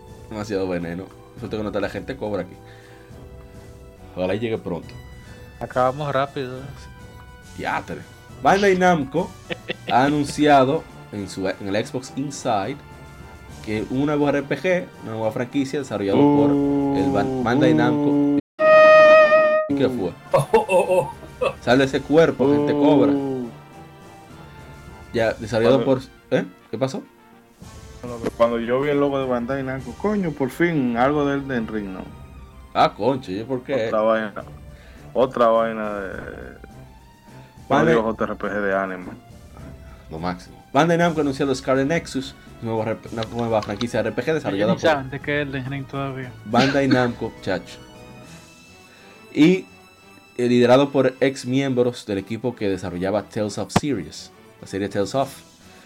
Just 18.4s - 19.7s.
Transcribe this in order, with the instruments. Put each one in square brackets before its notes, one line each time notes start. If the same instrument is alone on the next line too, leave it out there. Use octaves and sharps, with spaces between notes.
[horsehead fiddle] D#5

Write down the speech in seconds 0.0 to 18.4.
Demasiado veneno. Falta que notar la gente cobra aquí. Ojalá y llegue pronto. Acabamos rápido. Teatre. Bandai Namco ha anunciado en, su, en el Xbox Inside que un nuevo RPG, una nueva franquicia desarrollado por el Ban- Bandai Namco.